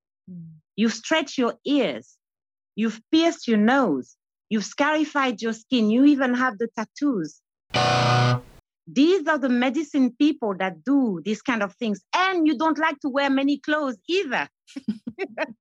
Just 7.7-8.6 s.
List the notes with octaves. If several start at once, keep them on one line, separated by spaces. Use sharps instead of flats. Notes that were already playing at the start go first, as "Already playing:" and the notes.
B2 B4 D5 F#5